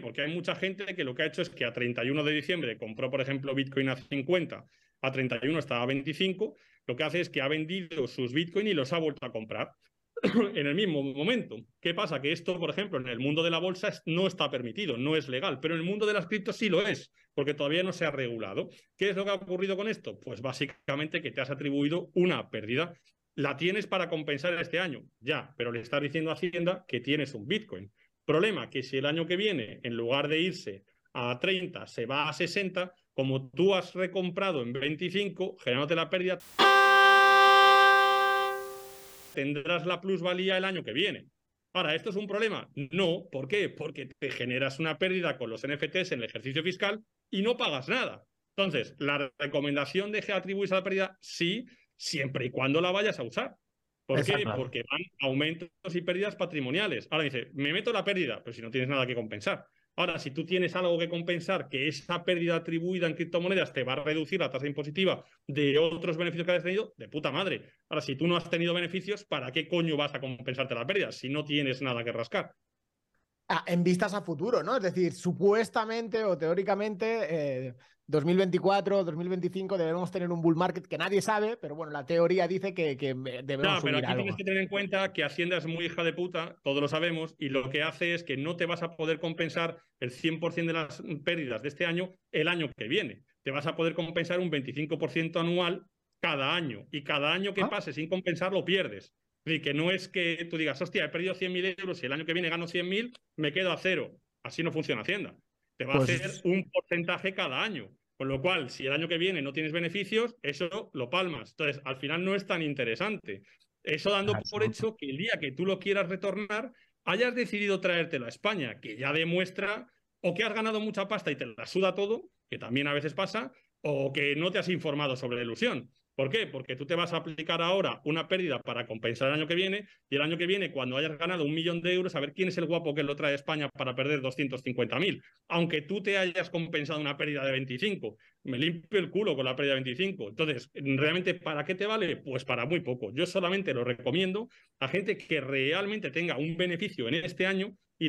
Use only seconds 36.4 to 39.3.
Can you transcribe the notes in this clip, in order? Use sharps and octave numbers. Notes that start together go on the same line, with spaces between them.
G4 C5